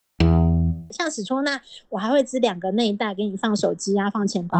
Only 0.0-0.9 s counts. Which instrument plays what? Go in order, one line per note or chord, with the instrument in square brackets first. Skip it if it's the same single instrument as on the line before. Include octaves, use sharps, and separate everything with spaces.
[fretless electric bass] E2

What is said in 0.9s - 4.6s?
像史戳那，我还会织两个内袋给你放手机啊，放钱包。